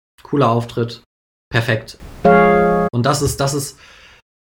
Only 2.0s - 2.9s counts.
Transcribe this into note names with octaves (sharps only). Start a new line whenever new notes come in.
F3 G#3 G#4 C#5 F5